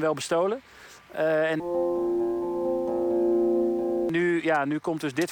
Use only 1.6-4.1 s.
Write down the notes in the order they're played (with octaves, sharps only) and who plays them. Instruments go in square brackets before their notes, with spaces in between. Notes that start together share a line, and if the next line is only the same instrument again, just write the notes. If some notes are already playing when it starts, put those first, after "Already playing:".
Already playing: [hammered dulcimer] F3
C4
A#2
A#2
F3
C4
A#2
A#2
F3
C4
A#2